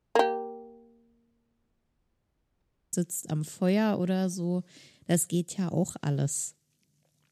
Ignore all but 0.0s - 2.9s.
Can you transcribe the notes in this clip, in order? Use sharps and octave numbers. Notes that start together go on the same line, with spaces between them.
A#3 G4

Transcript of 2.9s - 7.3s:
sitzt am Feuer oder so. Das geht ja auch alles.